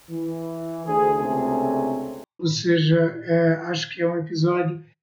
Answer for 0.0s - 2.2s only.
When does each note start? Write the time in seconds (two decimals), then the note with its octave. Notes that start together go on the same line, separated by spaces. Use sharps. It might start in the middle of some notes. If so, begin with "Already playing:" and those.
0.10 E3
0.86 D2 G#4
1.19 C#2 C3 A3 D4 G#5